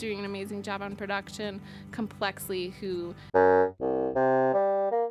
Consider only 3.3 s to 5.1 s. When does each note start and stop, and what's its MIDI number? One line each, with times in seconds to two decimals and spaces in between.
3.35 3.63 42
3.81 4.09 36
4.16 4.52 48
4.54 4.88 55
4.92 5.05 58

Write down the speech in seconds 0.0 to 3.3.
doing an amazing job on production, Complexly, who